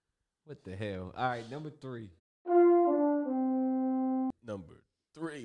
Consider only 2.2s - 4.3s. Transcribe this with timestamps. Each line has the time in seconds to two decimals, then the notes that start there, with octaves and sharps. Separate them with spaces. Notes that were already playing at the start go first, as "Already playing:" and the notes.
2.48 F4
2.87 D4
3.25 C4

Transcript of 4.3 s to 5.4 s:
Number three.